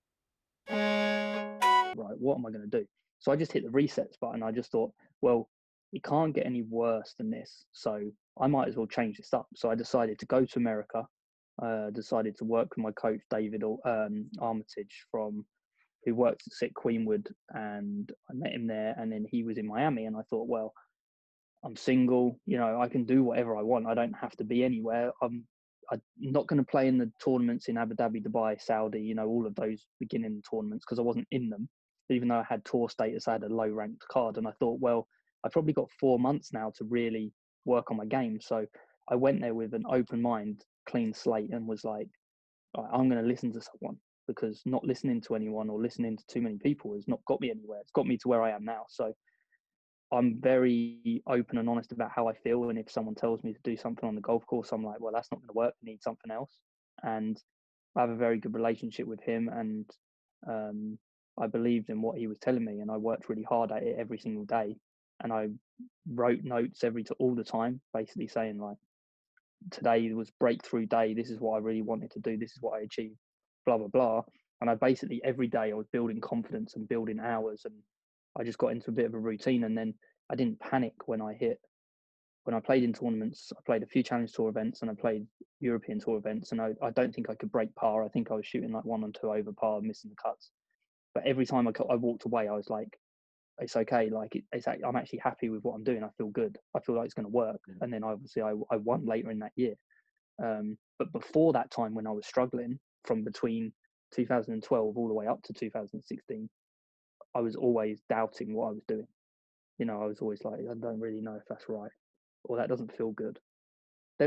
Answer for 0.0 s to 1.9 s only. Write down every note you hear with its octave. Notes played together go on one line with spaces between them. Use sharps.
G#3 C#5
F#4 B5